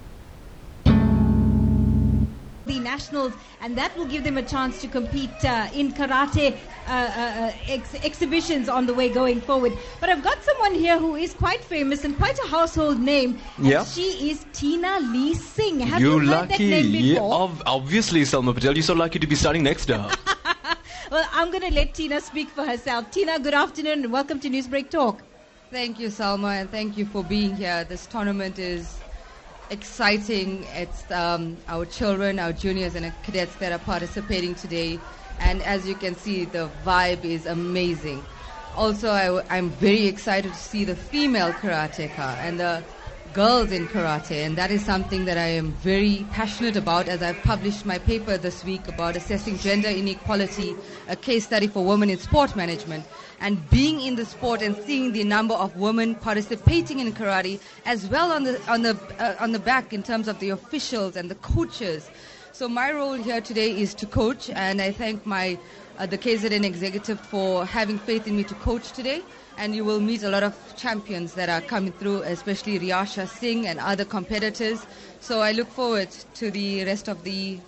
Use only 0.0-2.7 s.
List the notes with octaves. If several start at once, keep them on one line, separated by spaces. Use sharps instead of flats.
C2 F#2 G#3 A3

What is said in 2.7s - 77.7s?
the nationals. And that will give them a chance to compete uh, in karate uh, uh, uh, ex- exhibitions on the way going forward. But I've got someone here who is quite famous and quite a household name. And Yeah. she is Tina Lee Singh. Have you, you heard that lucky. name Yeah, before? ob- obviously, Salma Patel. You're so lucky to be starting next to her. Well, I'm going to let Tina speak for herself. Tina, good afternoon and welcome to Newsbreak Talk. Thank you, Salma, and thank you for being here. This tournament is exciting. It's um, our children, our juniors, and cadets that are participating today. And as you can see, the vibe is amazing. Also, I, am very excited to see the female karateka and the girls in karate, and that is something that I am very passionate about as I've published my paper this week about assessing gender inequality, a case study for women in sport management. And being in the sport and seeing the number of women participating in karate, as well on the on the uh, on the back in terms of the officials and the coaches. So my role here today is to coach, and I thank my uh, the KZN executive for having faith in me to coach today. And you will meet a lot of champions that are coming through, especially Riyasha Singh and other competitors. So I look forward to the rest of the